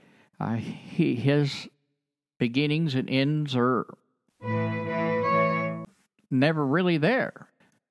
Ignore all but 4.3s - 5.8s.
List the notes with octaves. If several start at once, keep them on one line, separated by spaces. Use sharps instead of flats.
A2 E3 B4
A2 E3 B4
A2 E3 C#5